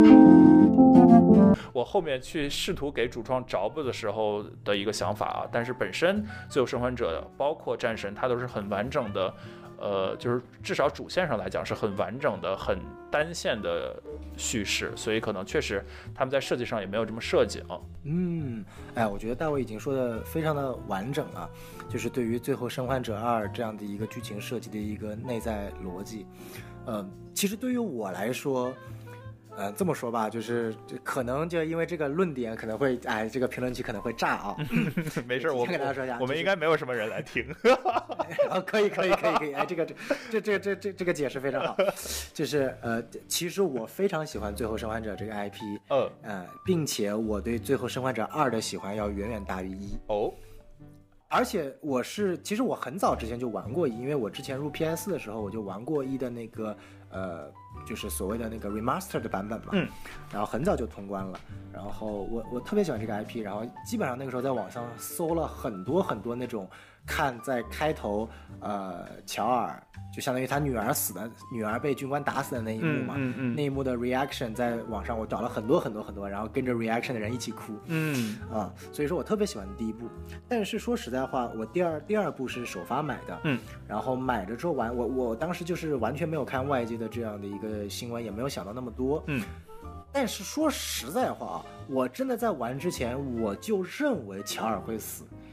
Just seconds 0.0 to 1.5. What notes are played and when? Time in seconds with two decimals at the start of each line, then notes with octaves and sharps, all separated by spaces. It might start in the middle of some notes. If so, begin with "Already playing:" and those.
Already playing: A3 D#4
0.10 C4
0.26 F3
0.44 F3
0.61 A3
0.78 C4
0.95 F3 B3
1.08 A#3
1.12 F3
1.29 A3
1.34 G3